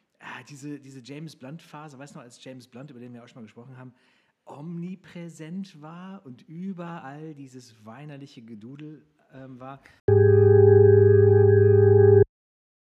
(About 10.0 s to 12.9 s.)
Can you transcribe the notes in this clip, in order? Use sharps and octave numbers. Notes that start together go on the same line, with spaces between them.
G#2 G4 G#4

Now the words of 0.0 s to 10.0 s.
ah, diese, diese James Blunt-Phase, weißt du noch, als James Blunt, über den wir auch schon mal gesprochen haben, omnipräsent war und überall dieses weinerliche Gedudel ähm, war.